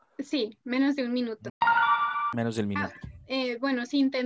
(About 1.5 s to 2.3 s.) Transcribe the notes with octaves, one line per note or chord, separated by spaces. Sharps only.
A#5
F6
A5
F#6
D6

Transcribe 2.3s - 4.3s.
Menos del minuto. Ah, eh, bueno, si,